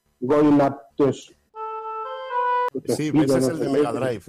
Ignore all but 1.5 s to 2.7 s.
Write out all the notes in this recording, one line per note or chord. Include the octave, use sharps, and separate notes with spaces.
A4
A4
C5
B4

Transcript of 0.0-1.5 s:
Goilaptos.